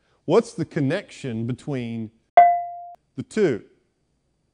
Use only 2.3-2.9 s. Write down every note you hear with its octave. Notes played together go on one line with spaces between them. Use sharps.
F5